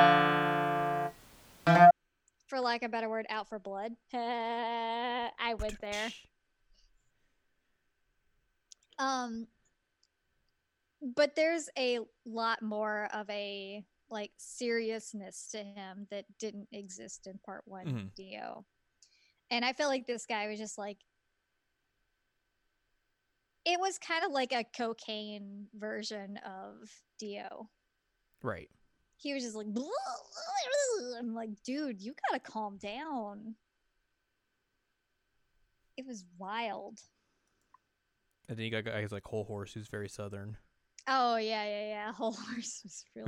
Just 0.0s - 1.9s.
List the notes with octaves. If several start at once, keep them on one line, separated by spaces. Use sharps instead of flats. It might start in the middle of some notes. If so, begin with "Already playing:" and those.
Already playing: D3 F3
E3
F3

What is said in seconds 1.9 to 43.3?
for lack of a better word out for blood. I went there. Um but there's a lot more of a like seriousness to him that didn't exist in part 1 Mhm. Dio. And I feel like this guy was just like it was kind of like a cocaine version of Dio. Right. He was just like I'm like, dude, you gotta calm down. It was wild. And then you got guys like Hol Horse, who's very southern. Oh yeah, yeah, yeah. Hol Horse was really.